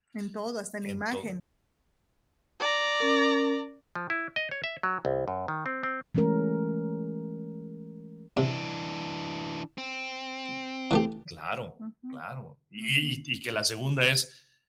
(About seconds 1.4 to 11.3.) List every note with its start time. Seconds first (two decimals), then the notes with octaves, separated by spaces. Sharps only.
2.60 D5 A#5
3.00 C#4 A#4
3.95 F3
4.10 E4
4.36 D#5
4.51 C#5
4.64 E5
4.83 F#3
5.05 C2
5.28 F#2
5.48 D#3
5.66 C4
5.83 C4
6.15 E3 G#3 A3 C#4 A#4
8.37 C3 E3 D4
9.78 C4
10.91 E3 A3 G4